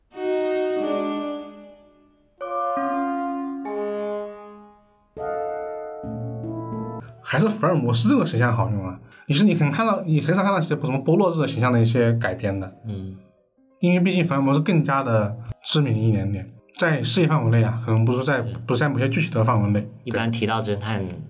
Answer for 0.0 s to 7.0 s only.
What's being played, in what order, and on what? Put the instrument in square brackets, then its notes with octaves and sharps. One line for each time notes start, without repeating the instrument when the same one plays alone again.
[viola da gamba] D#4 F#4
G#3 D4
[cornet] F4 [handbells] C#5 D6
[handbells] C#4
[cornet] G#3 [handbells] G#4 G#5
[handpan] A4 D#5 F5 F#5
A#2 A3 C#4
E4
A3 A#3 A4